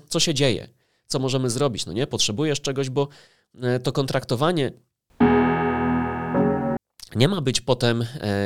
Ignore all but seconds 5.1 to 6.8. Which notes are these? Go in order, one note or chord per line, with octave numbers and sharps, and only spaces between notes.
E2 B2 G#3
D#2 C#3 F#3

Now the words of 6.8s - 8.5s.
nie ma być potem e,